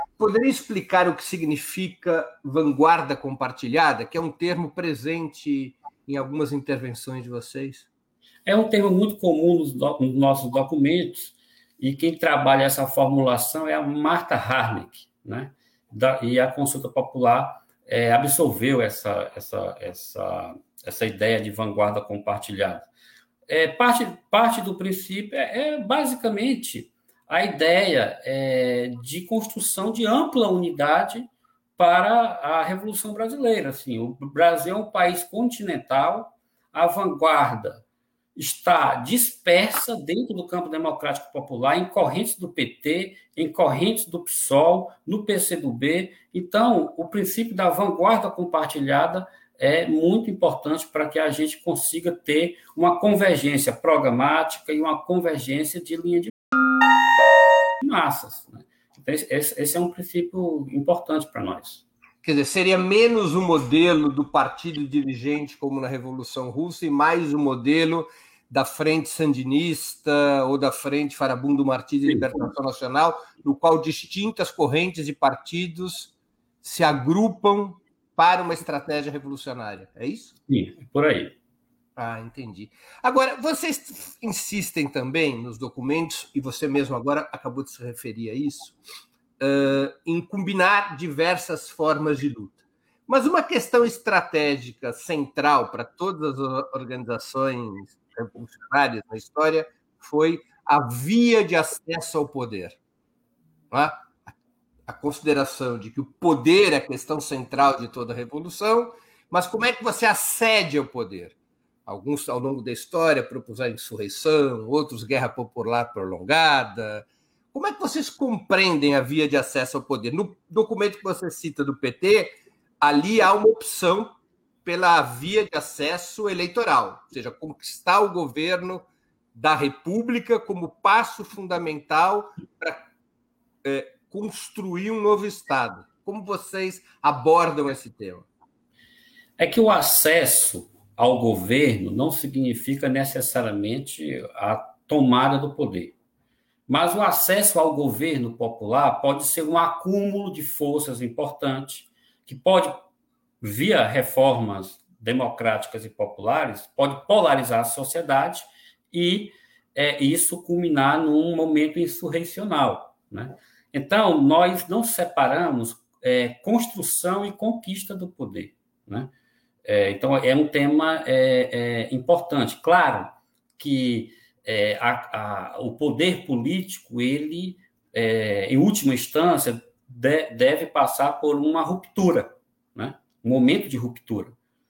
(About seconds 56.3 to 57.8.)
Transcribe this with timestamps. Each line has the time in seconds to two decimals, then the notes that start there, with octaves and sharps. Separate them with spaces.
56.52 C4 D#6 F6
56.82 G#5 A#5
57.19 C#5 D#5 E5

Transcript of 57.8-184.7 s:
massas. Né? Então, esse é um princípio importante para nós. Quer dizer, seria menos o modelo do partido dirigente, como na Revolução Russa, e mais o modelo da Frente Sandinista ou da Frente Farabundo Martins de Libertação Nacional, no qual distintas correntes e partidos se agrupam para uma estratégia revolucionária. É isso? Sim, por aí. Ah, entendi. Agora, vocês insistem também nos documentos, e você mesmo agora acabou de se referir a isso, uh, em combinar diversas formas de luta. Mas uma questão estratégica central para todas as organizações revolucionárias na história foi a via de acesso ao poder. É? A consideração de que o poder é a questão central de toda a revolução, mas como é que você acede ao poder? Alguns, ao longo da história, propuseram insurreição, outros guerra popular prolongada, como é que vocês compreendem a via de acesso ao poder? No documento que você cita do PT, ali há uma opção pela via de acesso eleitoral, ou seja, conquistar o governo da República como passo fundamental para é, construir um novo Estado. Como vocês abordam esse tema? É que o acesso ao governo não significa necessariamente a tomada do poder. Mas o acesso ao governo popular pode ser um acúmulo de forças importante, que pode, via reformas democráticas e populares, pode polarizar a sociedade e é, isso culminar num momento insurrecional. Né? Então, nós não separamos é, construção e conquista do poder. Né? É, então, é um tema é, é, importante. Claro que é, a, a, o poder político, ele, em última instância, de, deve passar por uma ruptura, né? Momento de ruptura.